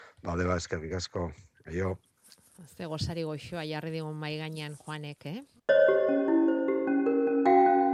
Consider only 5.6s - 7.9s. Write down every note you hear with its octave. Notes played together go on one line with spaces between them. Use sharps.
C5 C#5 D#5
G4
C#4
E4
C5
G4
C#4
A#4
C#4
F#4 F5 G5
C#4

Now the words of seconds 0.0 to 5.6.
Ba, deba eskerrik asko. Aio. Ze gozari goxoa jarri digun mai gainean Juanek, eh?